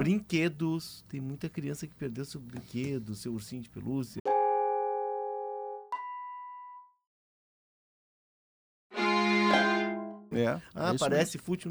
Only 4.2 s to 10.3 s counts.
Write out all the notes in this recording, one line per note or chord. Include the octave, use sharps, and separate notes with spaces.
G#4 C5 G5 G#5
B5
G#3 F4
E4 G5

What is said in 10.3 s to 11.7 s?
É, Ah, é parece fútil.